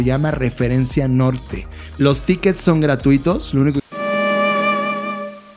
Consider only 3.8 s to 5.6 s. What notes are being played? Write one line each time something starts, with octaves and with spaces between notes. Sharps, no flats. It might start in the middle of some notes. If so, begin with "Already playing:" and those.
G#3 D5